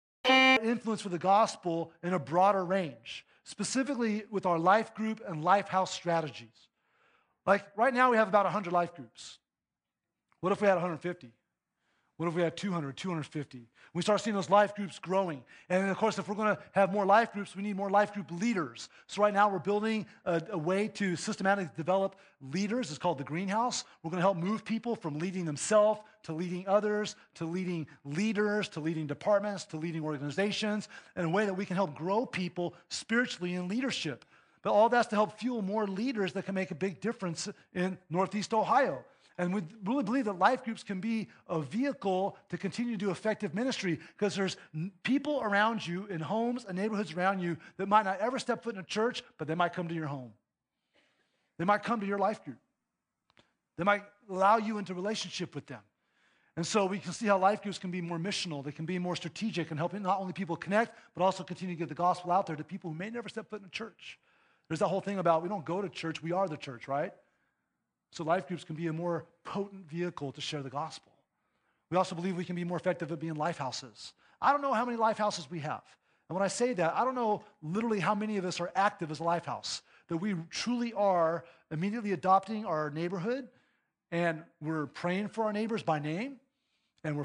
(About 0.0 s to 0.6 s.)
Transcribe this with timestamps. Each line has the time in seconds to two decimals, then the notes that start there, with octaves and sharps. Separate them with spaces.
0.25 C4